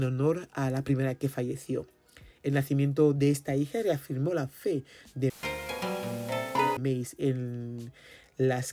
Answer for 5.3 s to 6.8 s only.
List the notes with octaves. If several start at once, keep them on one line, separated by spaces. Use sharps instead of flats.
D2 F4 A#4 C5
B2 G#5
B2 F#3 G3 G#5
A#2
C3 A4
C3 D4 G#4 B4 A#5 B5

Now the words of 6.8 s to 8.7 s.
Mace en las